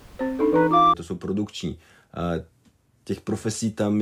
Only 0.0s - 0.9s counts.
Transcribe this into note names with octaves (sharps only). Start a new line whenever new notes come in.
C4 C5
D4 D#4 A4
E3 D#4 B4 A#5
F4 F5 D6